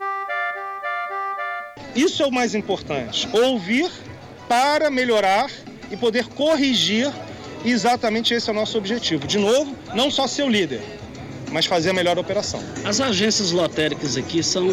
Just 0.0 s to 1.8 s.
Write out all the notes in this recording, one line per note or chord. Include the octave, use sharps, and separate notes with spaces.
G4
D5 F5
G4
D5 F5
G4
D5 F5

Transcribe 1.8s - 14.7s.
isso é o mais importante: ouvir para melhorar e poder corrigir. Exatamente esse é o nosso objetivo. De novo, não só ser o líder, mas fazer a melhor operação. As agências lotéricas aqui são